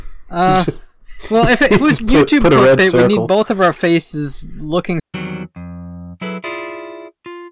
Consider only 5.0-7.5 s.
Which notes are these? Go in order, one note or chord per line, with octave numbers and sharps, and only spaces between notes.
E2 D#3 F#3 G3 C4
F2
F#3 E4 G#4 A4 B4
E4 F4 G#4 D5
F4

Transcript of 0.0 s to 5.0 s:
Uh, well, if it was YouTube put red clickbait, we need both of our faces looking